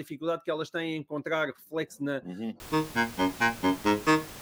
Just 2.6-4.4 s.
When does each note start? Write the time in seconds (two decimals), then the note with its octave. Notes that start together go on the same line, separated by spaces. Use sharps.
2.73 D#3
2.96 A#2
3.18 F#2
3.40 A#2
3.63 F#2
3.85 G#2
4.07 D#3